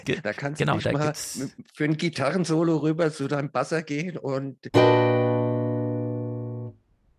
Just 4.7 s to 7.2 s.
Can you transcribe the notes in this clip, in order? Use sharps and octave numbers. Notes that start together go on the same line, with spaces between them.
A#2 D4 F#4 B4 D#5 G5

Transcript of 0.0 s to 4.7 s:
Da kannst genau, du nicht mal für ein Gitarrensolo rüber zu deinem Basser gehen und